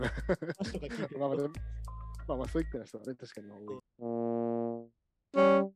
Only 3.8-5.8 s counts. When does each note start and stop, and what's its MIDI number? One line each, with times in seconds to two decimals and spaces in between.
4.01 4.83 46
5.36 5.63 55
5.36 5.59 61